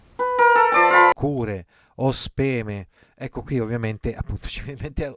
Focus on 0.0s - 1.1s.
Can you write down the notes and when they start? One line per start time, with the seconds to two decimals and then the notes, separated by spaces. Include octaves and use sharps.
0.19 B4
0.39 A#4
0.55 A4
0.72 F3 D5 A5
0.90 F4 B5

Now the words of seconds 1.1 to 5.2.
cure, o speme. Ecco qui ovviamente appunto ci viene in mente